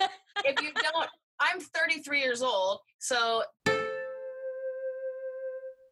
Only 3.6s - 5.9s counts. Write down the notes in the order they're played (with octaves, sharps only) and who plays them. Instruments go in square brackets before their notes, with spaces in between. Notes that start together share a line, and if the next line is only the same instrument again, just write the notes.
[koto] A4 [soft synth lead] C5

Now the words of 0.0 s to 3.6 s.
if you don't, I'm 33 years old. So